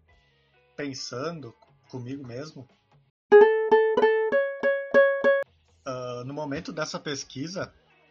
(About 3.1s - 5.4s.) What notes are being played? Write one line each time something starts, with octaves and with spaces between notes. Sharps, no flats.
G#4
A4
A4
B4
A4
C#5
C#5
C#5
C#5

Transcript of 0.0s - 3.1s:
pensando comigo mesmo